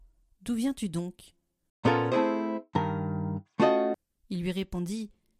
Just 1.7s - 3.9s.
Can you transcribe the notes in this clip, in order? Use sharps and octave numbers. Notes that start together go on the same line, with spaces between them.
A#2 B3 C#4 F4 A4 A#4
A3 C4 D#4 E4 G#4 C5
G2 D#3 A#4
A3 C#4 F4 F#4 C#5 D#5